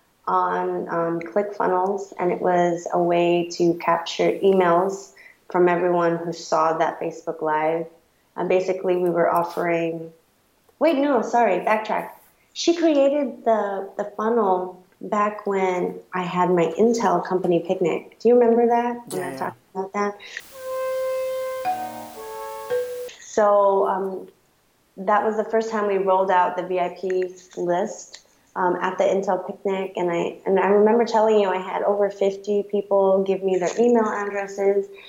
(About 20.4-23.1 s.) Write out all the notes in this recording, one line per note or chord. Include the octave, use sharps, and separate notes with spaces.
C5
A#2 D#4 F#5
A4 C#5
B4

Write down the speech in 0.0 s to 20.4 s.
on um, ClickFunnels, and it was a way to capture emails from everyone who saw that Facebook Live. And basically, we were offering. Wait, no, sorry, backtrack. She created the the funnel back when I had my Intel company picnic. Do you remember that? When yeah, I talked about that.